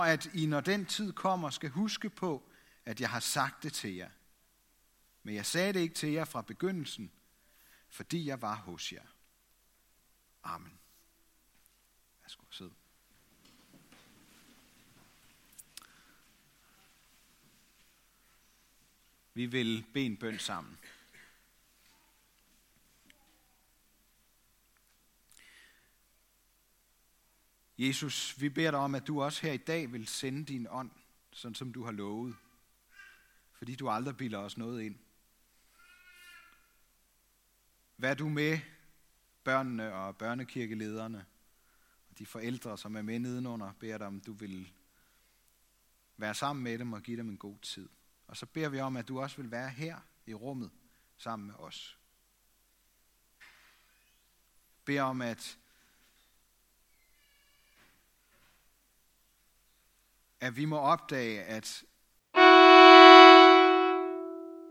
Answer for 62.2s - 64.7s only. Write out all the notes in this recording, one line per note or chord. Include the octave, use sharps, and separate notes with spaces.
E4 F#4